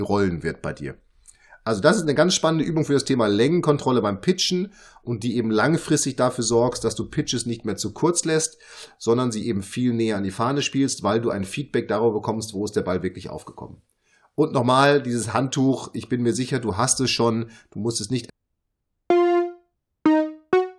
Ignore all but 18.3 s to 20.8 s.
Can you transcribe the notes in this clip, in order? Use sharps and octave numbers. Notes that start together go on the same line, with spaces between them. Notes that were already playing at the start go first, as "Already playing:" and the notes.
F4
D#4
F#4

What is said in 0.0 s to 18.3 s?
rollen wird bei dir? Also das ist eine ganz spannende Übung für das Thema Längenkontrolle beim Pitchen und die eben langfristig dafür sorgst, dass du Pitches nicht mehr zu kurz lässt, sondern sie eben viel näher an die Fahne spielst, weil du ein Feedback darüber bekommst, wo ist der Ball wirklich aufgekommen. Und nochmal, dieses Handtuch, ich bin mir sicher, du hast es schon, du musst es nicht